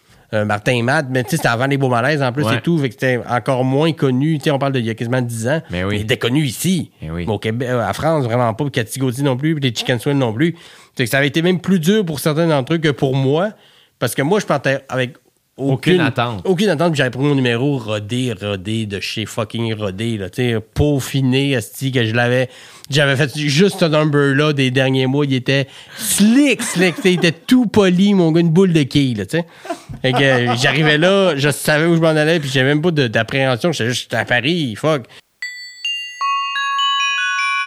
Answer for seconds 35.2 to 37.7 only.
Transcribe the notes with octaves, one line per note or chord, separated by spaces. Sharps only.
B6
F7
C#6
G#6
F#7
D#7
F#6
D7